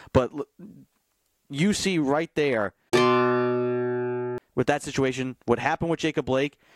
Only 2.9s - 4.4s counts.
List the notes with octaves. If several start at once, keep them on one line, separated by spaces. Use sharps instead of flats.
B2 D5 C6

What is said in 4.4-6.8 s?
with that situation what happened with Jacob Blake,